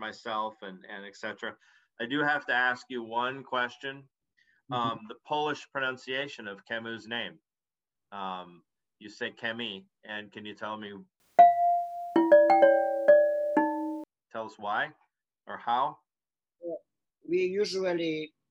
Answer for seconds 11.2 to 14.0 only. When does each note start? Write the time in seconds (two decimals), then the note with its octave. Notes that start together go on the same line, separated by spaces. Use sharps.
11.39 F5
12.16 E4
12.32 D5
12.50 G5
12.62 C#5
13.08 D5
13.57 D#4